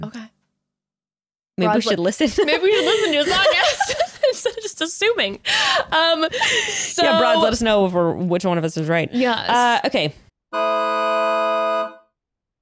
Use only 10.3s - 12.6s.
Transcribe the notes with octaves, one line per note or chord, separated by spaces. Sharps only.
A3 E4 C5 D#6 F#6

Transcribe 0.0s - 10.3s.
okay. Maybe we should like, listen. Maybe we should listen to his podcast instead of just assuming. Um, so, yeah, Broads, let us know if we're, which one of us is right. Yes. Uh, okay.